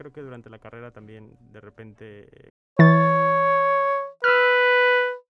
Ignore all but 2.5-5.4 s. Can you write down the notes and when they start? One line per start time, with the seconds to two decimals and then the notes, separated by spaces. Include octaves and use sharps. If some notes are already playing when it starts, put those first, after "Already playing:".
2.79 E3 C#5 A6
4.24 B4 E6 F6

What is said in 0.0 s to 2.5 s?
creo que durante la carrera también de repente